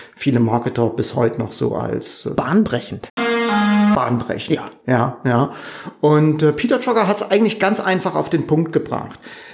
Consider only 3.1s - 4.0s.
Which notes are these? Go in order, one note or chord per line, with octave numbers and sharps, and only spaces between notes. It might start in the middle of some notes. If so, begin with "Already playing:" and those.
A#3
G#3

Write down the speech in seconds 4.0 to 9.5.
Bahnbrechend. Ja. Ja, ja. Und äh, Peter Drucker hat es eigentlich ganz einfach auf den Punkt gebracht.